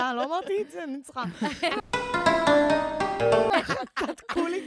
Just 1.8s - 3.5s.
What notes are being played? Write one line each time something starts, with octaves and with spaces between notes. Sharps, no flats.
B4
F4
E4
D4
D#4
G4
A#2
A3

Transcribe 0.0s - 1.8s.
אה, לא אמרתי את זה, אני צריכה.